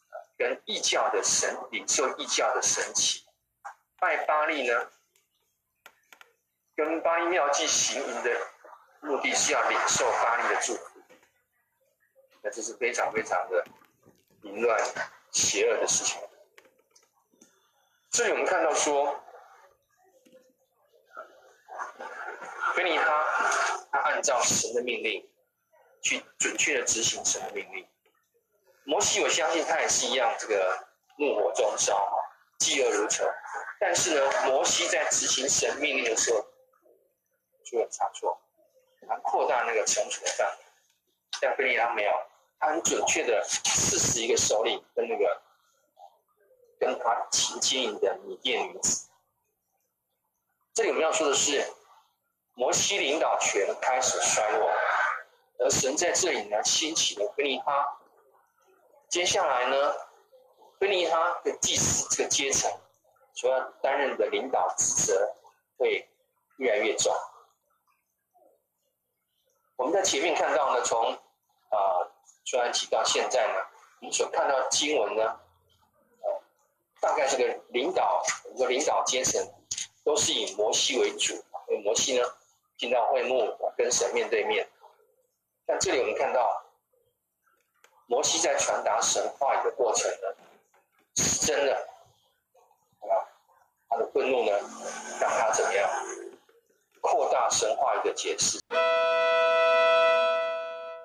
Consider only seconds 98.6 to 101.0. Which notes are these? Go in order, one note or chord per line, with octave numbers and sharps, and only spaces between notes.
B4 E5